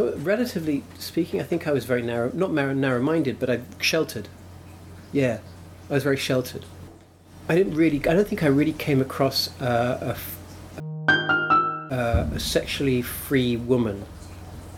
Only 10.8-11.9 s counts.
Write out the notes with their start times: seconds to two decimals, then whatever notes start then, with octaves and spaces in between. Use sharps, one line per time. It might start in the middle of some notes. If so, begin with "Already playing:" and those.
Already playing: D#3
11.08 G6
11.29 F6
11.50 E6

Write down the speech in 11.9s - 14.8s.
uh, a sexually free woman